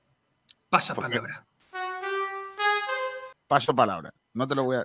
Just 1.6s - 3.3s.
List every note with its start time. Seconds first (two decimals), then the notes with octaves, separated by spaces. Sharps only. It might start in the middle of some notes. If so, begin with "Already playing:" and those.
1.74 F#4
2.02 G4
2.59 G#4
2.88 C5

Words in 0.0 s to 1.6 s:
Pasa palabra.